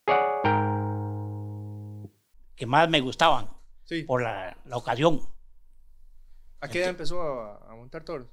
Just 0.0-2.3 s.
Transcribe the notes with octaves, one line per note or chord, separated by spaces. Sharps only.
G#4 C#5 D5 F#5
G#2 A#4 G5